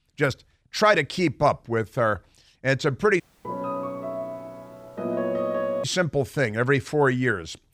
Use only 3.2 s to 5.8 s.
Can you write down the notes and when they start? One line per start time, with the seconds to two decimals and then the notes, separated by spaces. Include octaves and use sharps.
3.45 B2 F#3 C#4 B5
3.64 D#6
3.83 C#6
4.02 E5
4.97 A#2 F#3 B3 E4 D#5
5.17 C#5
5.35 D#5
5.54 C#5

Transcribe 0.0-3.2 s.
Just try to keep up with her. It's a pretty